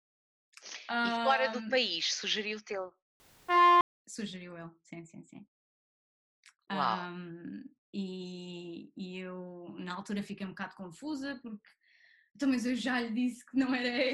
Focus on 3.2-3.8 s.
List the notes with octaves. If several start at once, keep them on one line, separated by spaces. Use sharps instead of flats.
F4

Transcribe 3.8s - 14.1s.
Sugeriu ele, sim, sim, sim. Uau. Um, e, e, eu na altura fiquei um bocado confusa porque então, mas eu já lhe disse que não era,